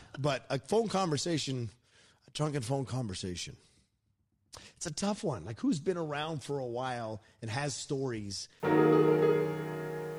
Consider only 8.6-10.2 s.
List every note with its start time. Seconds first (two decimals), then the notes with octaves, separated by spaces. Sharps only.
8.63 F#2 D#3 F#3 A#3 A#4
8.78 G#4
8.92 G#4
9.07 A#4
9.22 G#4